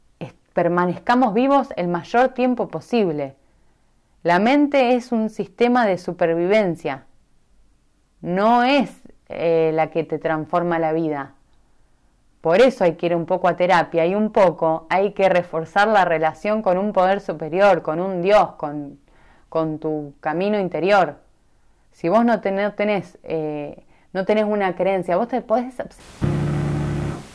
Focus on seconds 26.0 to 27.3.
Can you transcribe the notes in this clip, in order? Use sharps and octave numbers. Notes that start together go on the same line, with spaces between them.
D1 G#2 D3 F3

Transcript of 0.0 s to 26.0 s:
permanezcamos vivos el mayor tiempo posible. La mente es un sistema de supervivencia, no es eh, la que te transforma la vida. Por eso hay que ir un poco a terapia y un poco hay que reforzar la relación con un poder superior, con un Dios, con, con tu camino interior. Si vos no tenés, eh, no tenés una creencia, vos te podés,